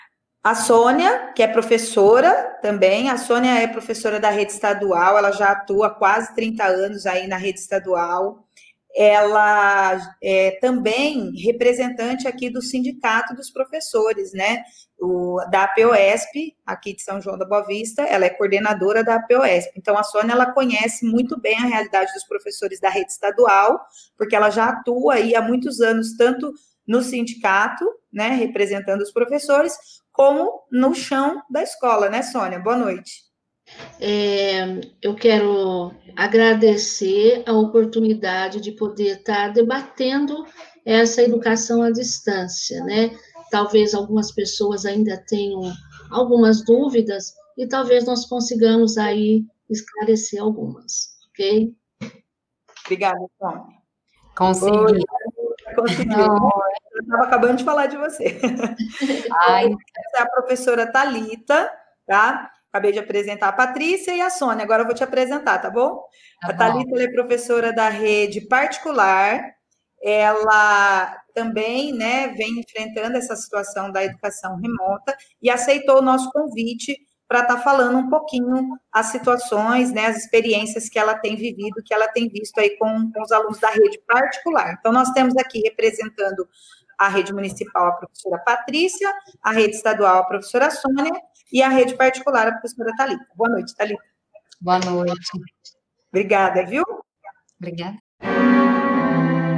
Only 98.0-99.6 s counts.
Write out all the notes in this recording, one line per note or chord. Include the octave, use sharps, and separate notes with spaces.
F#3 G3 A#3 B3 C#4 G4
E3 C4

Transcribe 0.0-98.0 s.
A Sônia, que é professora também, a Sônia é professora da rede estadual, ela já atua há quase 30 anos aí na rede estadual. Ela é também representante aqui do Sindicato dos Professores, né? O, da APOESP, aqui de São João da Boa Vista, ela é coordenadora da APOESP. Então, a Sônia, ela conhece muito bem a realidade dos professores da rede estadual, porque ela já atua aí há muitos anos, tanto no sindicato, né, representando os professores, como no chão da escola, né, Sônia? Boa noite. É, eu quero agradecer a oportunidade de poder estar debatendo essa educação à distância, né? Talvez algumas pessoas ainda tenham algumas dúvidas e talvez nós consigamos aí esclarecer algumas, ok? Obrigada, Sônia. Consegui. Conseguiu. Eu estava acabando de falar de você. Ai. Essa é a professora Talita, tá? Acabei de apresentar a Patrícia e a Sônia. Agora eu vou te apresentar, tá bom? Tá a Talita é professora da rede particular. Ela também, né, vem enfrentando essa situação da educação remota e aceitou o nosso convite para estar tá falando um pouquinho as situações, né, as experiências que ela tem vivido, que ela tem visto aí com, com os alunos da rede particular. Então, nós temos aqui representando a rede municipal a professora Patrícia, a rede estadual a professora Sônia e a rede particular a professora Thalita. Boa noite, Thalita. Boa noite. Obrigada, viu? Obrigada,